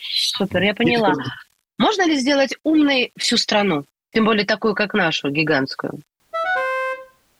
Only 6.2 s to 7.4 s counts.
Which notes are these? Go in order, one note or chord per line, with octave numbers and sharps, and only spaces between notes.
E5
F#5
C5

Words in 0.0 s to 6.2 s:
Супер, я поняла. Можно ли сделать умной всю страну? Тем более такую, как нашу, гигантскую.